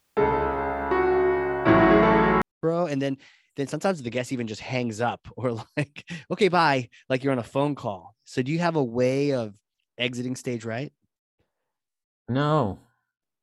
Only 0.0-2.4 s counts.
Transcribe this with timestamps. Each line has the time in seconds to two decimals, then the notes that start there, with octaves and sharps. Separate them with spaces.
0.17 C#2 C#3 G#3 A4
0.91 F#4
1.65 A1 A2 F#3 E4
1.78 F#4
1.90 G#4
2.03 A4